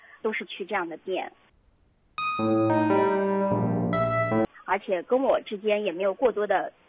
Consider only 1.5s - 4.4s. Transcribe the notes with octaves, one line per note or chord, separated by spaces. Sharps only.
D#6
A2
D#4
G3
A#1
E5
A2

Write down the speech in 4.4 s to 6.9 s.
而且跟我之间也没有过多的